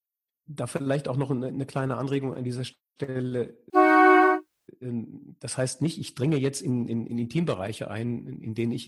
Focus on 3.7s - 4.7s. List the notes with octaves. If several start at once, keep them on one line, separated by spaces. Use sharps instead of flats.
D#4 F#4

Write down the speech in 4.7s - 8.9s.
Ähm, das heißt nicht, ich dringe jetzt in, in, in Intimbereiche ein, in denen ich